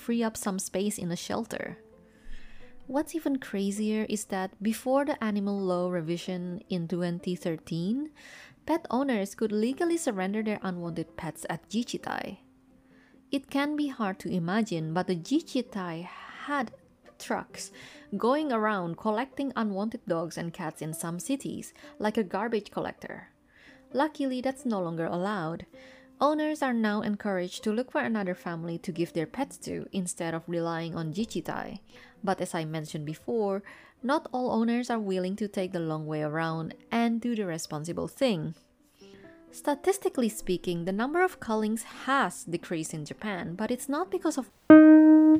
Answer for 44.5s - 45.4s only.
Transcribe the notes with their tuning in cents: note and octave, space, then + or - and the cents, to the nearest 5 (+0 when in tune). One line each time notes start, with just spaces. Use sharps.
D#4 +0